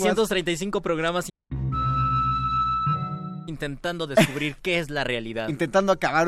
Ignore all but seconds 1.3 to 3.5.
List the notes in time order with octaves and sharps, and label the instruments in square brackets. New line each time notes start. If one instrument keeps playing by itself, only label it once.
[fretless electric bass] C2
[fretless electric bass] B1 C3 [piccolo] E6
[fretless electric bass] D3 D#3 F#3